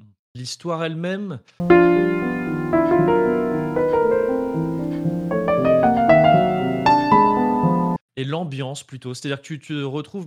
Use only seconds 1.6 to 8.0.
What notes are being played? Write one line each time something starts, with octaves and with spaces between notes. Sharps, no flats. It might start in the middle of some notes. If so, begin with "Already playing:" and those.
Already playing: F3
D4 F4
G3
B3
D#3
D4 E4
F4
F#3
A#4
B3
D#3
D#4 B4
A#4
A3
C5
C4
E3
D4
F3
A3 C#5
D5
C3
D#5
A#3 F#5
F5
D#3 E5
F5
F#3
C3
D4 A5
G#3 B5
B3
F3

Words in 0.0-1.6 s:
l'histoire elle-même